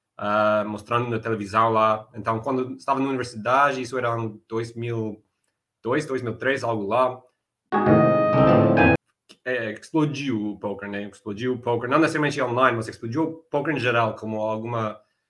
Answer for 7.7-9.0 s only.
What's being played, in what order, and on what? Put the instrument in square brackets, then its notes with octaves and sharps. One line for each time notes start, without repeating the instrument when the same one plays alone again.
[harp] G#2 [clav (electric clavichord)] F#4 G#4
[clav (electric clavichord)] A2 C3 D#3 [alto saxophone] D#5
[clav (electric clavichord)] C2 [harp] D3 [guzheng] G#3 C4
[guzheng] A2 A5 [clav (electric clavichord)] F3 B3
[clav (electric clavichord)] F2 A#3 G5 [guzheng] E3 B4 F5 [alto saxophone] G#5